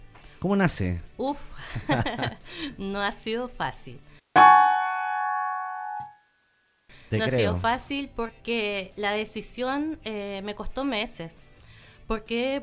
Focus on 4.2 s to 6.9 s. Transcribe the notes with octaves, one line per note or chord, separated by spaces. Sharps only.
F#5 G#5 A5 C#6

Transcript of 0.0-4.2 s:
¿Cómo nace? Uf, no ha sido fácil.